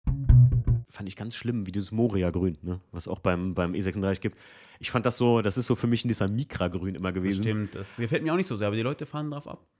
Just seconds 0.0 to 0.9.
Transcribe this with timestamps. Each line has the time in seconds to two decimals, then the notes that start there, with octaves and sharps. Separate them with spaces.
0.07 C#3
0.29 B2
0.52 A#2
0.67 A#2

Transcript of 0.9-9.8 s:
fand ich ganz schlimm, wie dieses Moria-Grün, ne? was auch beim, beim E36 gibt. Ich fand das so, das ist so für mich ein dieser Mikra-Grün immer gewesen. Stimmt, das gefällt mir auch nicht so sehr, aber die Leute fahren drauf ab.